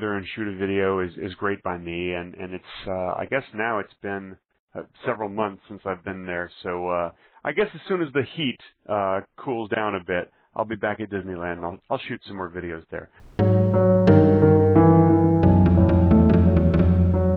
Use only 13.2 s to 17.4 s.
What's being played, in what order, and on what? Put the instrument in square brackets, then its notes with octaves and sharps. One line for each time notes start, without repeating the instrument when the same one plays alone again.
[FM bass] G#2 [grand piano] F#3
[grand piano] F#3
[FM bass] G2 [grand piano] D#3
[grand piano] D#3
E3
E3
[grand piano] B1 [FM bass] F#2
[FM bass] F2
[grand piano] A2
[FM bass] F2
[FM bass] E2 [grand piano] A3
[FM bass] F#2
F2
[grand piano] F#3
[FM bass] E2
E2
[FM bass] F2 [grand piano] F#3
[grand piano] F#3